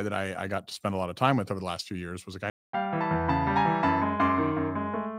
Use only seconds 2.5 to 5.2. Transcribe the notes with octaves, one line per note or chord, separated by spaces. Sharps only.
G3 F5 G5
E3
A5 B5
E2
C#3 A5 B5
G3
G#5 A#5
E3
F#2 A5 B5
G#3
F#2 C6 D6
D#3
F#2
G#3
A3